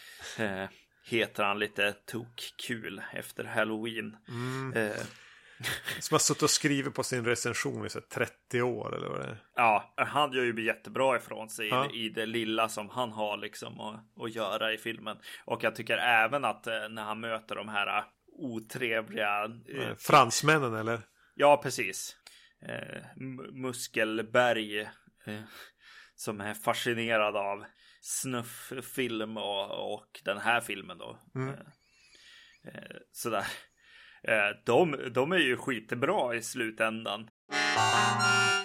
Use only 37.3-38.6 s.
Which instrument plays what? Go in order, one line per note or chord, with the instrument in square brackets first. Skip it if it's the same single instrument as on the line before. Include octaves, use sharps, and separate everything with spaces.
[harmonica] D3 G#3 F#4
[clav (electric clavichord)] A2 [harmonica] G4 F5 F#5
[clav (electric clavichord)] A#2 G#3
[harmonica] G3 F#5 F6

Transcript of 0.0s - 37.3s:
Eh, heter han lite tokkul efter Halloween. Eh, Som har suttit och skrivit på sin recension i så här 30 år eller vad det är. Ja, han gör ju jättebra ifrån sig Ja. i, det lilla som han har liksom att, att göra i filmen. Och jag tycker även att eh, när han möter de här eh, otrevliga... eh, Fransmännen eller? Ja, precis. Muskelberg. Som är fascinerad av snufffilm och, och den här filmen då. Eh, sådär. Eh, de, de är ju skitbra i slutändan.